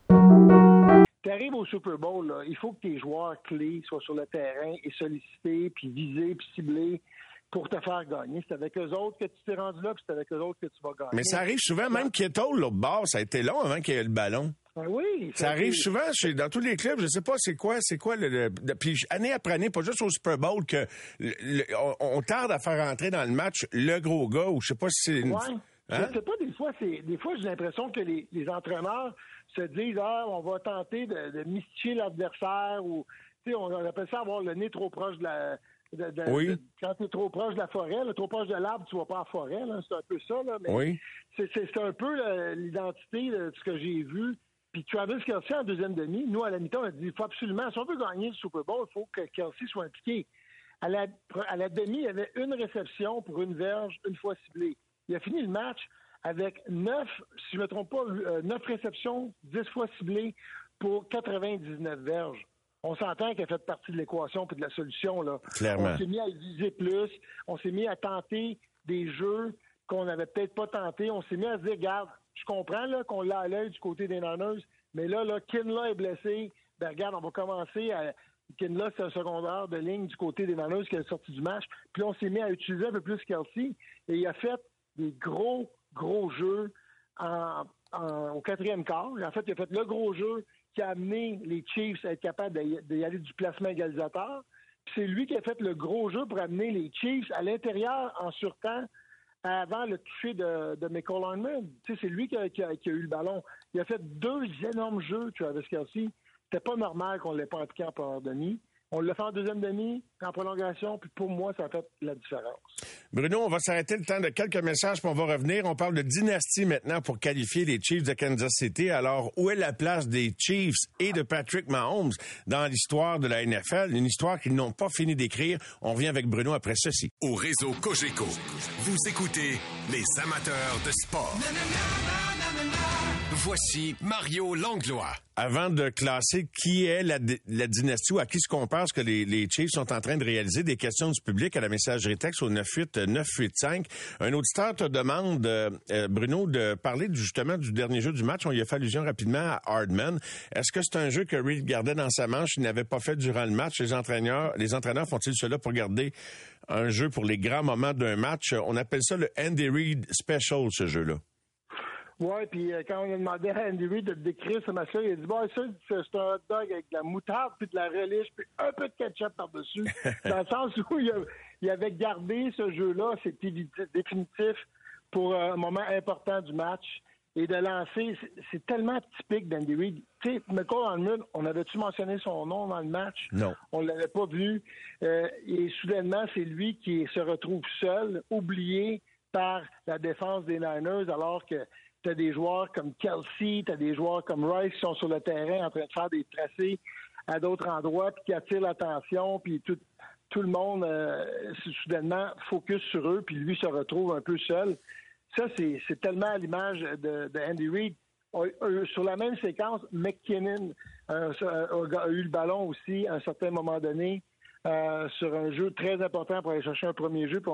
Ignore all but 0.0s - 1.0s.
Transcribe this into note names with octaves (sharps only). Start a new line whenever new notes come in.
F#3 F#4 A#4
E4 G4
F#3 F#4 A#4
F#4
F#3 E4 G4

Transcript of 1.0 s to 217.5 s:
Tu arrives au Super Bowl, là, il faut que tes joueurs clés soient sur le terrain et sollicités, puis visés, puis ciblés pour te faire gagner. C'est avec eux autres que tu t'es rendu là, puis c'est avec eux autres que tu vas gagner. Mais ça arrive souvent, même Kittle, l'autre bord, ça a été long avant qu'il y ait le ballon. Ben oui. Ça arrive souvent chez, dans tous les clubs. Je sais pas c'est quoi, c'est quoi le, puis année après année, pas juste au Super Bowl que le- on, on tarde à faire entrer dans le match le gros gars ou je sais pas si c'est une- Ouais. Hein? Je sais pas, des fois, c'est des fois j'ai l'impression que les, les entraîneurs se disent Ah, on va tenter de, de mystifier l'adversaire ou tu sais, on appelle ça avoir le nez trop proche de la de- de- Oui. quand tu es trop proche de la forêt, là, trop proche de l'arbre, tu vas pas en forêt, c'est un peu ça, là, mais Oui. c'est, un peu là, l'identité de ce que j'ai vu. Puis Travis Kelsey en deuxième demi, nous à la mi-temps, on a dit il faut absolument, si on veut gagner le Super Bowl, il faut que Kelsey soit impliqué. À la, à la demi, il y avait une réception pour une verge, une fois ciblée. Il a fini le match avec neuf, si je ne me trompe pas, euh, neuf réceptions, dix fois ciblées pour 99 verges. On s'entend qu'elle fait partie de l'équation puis de la solution. Là. Clairement. On s'est mis à viser plus. On s'est mis à tenter des jeux qu'on n'avait peut-être pas tentés. On s'est mis à se dire, regarde, je comprends là, qu'on l'a à l'œil du côté des Niners, mais là, là, Kinla est blessé. Ben regarde, on va commencer à. Kinla, c'est un secondaire de ligne du côté des Niners qui est sorti du match. Puis on s'est mis à utiliser un peu plus Kelsey. Et il a fait des gros, gros jeux en, au quatrième quart. En fait, il a fait le gros jeu qui a amené les Chiefs à être capables d'y aller du placement égalisateur. C'est lui qui a fait le gros jeu pour amener les Chiefs à l'intérieur en surtemps avant le toucher de, de Michael Hardman. Tu c'est lui qui a, qui eu le ballon. Il a fait deux énormes jeux, Travis Kelsey. C'était pas normal qu'on ne l'ait pas appliqué en demi. On l'a fait en deuxième demi, en prolongation, puis pour moi, ça a fait la différence. Bruno, on va s'arrêter le temps de quelques messages, puis on va revenir. On parle de dynastie maintenant pour qualifier les Chiefs de Kansas City. Alors, où est la place des Chiefs et de Patrick Mahomes dans l'histoire de la NFL? Une histoire qu'ils n'ont pas fini d'écrire. On revient avec Bruno après ceci. Au réseau Cogeco, vous écoutez les amateurs de sport. Voici Mario Langlois. Avant de classer qui est la, dynastie ou à qui se compare ce que les, les, Chiefs sont en train de réaliser, des questions du public à la messagerie texte au 98985. Un auditeur te demande, euh, Bruno, de parler justement du dernier jeu du match. On y a fait allusion rapidement à Hardman. Est-ce que c'est un jeu que Reed gardait dans sa manche, il n'avait pas fait durant le match? Les entraîneurs, les entraîneurs font-ils cela pour garder un jeu pour les grands moments d'un match? On appelle ça le Andy Reid Special, ce jeu-là. Oui, puis euh, quand on a demandé à Andy Reid de décrire ce match-là, il a dit bon, ça, c'est un hot dog avec de la moutarde, puis de la relish, puis un peu de ketchup par-dessus. Dans le sens où il, avait gardé ce jeu-là, c'est définitif pour un moment important du match. Et de lancer, c'est tellement typique d'Andy Reid. Tu sais, McCall on avait-tu mentionné son nom dans le match? Non. On l'avait pas vu. Euh, et soudainement, c'est lui qui se retrouve seul, oublié par la défense des Niners, alors que tu des joueurs comme Kelsey, tu as des joueurs comme Rice qui sont sur le terrain en train de faire des tracés à d'autres endroits, puis qui attirent l'attention, puis tout, tout le monde euh, soudainement focus sur eux, puis lui se retrouve un peu seul. Ça, c'est tellement à l'image de, de, Andy Reid. Sur la même séquence, McKinnon euh, a, eu le ballon aussi à un certain moment donné. Euh, sur un jeu très important pour aller chercher un premier jeu.